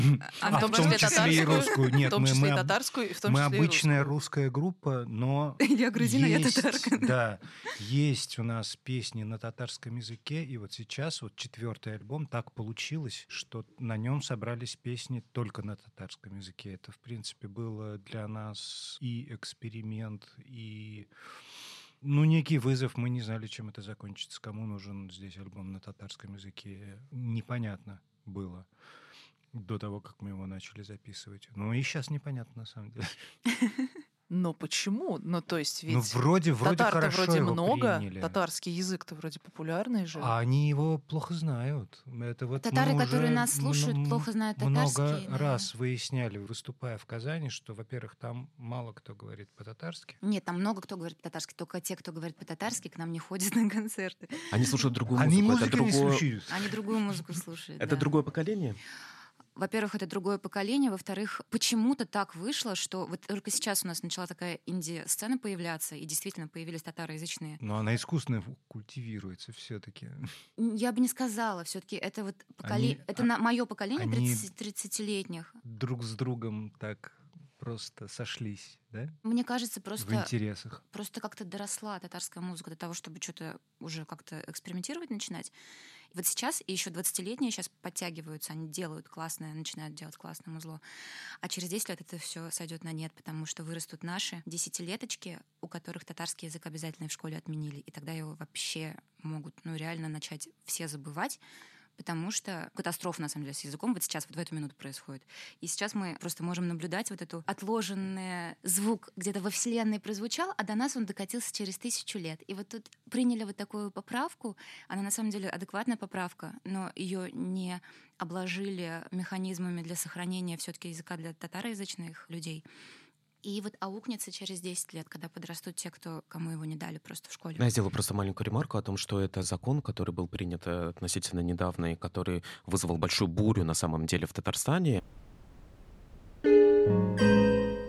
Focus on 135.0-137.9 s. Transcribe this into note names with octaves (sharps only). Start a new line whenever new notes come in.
D4 G#4
G#2 F#3
A1 G#3 B4 C5 A#5 G6